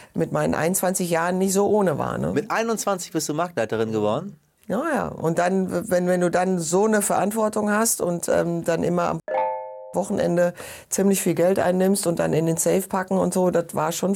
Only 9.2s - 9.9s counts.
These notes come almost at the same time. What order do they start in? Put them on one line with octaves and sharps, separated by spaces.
D#5 C5 G5 A5